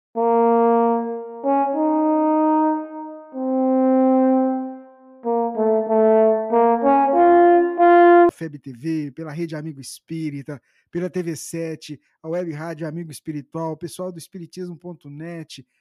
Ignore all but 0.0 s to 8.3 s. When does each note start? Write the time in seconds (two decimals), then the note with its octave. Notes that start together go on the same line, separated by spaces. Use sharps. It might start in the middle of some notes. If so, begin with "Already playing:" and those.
0.17 A#3
1.44 C#4
1.76 D#4
3.35 C4
5.25 A#3
5.57 A3
5.89 A3
6.52 A#3
6.84 C#4
7.15 F4
7.79 F4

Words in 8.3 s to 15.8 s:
FEB TV, pela Rede Amigo Espírita, pela TV7, a Web Rádio Amigo Espiritual, pessoal do Espiritismo.net,